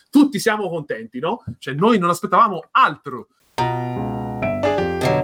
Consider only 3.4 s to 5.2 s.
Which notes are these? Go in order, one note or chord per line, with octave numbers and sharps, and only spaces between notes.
B2 F4 A#5
C#2
G1 E5 D7
D4 G#4 D5
F2 G4
B2 D3 F#3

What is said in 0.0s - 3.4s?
Tutti siamo contenti, no? Cioè, noi non aspettavamo altro.